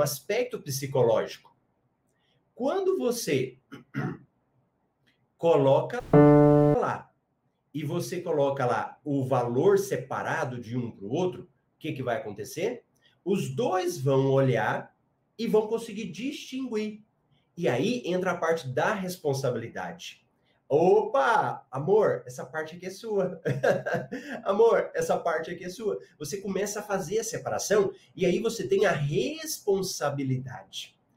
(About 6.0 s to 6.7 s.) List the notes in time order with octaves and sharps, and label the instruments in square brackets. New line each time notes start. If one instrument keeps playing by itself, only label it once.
[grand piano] D3 D4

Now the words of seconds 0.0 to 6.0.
aspecto psicológico. Quando você coloca